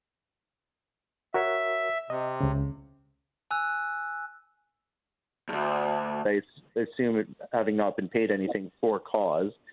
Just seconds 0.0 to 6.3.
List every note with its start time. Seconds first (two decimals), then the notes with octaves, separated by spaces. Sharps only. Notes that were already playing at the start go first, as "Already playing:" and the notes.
1.34 F#4 A#4 C#5 E5
2.10 C3 D#5
2.41 C#2 C#3
3.51 G#5 E6 F#6
5.49 D2 G2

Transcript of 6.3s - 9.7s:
I assume having not been paid anything for cause